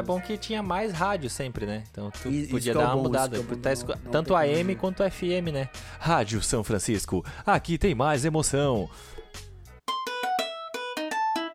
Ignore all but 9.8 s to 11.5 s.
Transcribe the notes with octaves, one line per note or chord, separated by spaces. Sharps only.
C6
B4
F#5
E5
B4
D#4
A5
E4